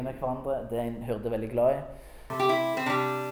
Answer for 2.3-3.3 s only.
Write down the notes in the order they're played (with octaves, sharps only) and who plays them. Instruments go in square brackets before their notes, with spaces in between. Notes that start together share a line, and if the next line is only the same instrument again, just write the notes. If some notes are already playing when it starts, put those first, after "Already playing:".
Already playing: [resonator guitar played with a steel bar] C3 A3
G4
E4
C4
C3 G3 D4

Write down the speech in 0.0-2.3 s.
med hverandre. Det er en hyrde veldig glad i.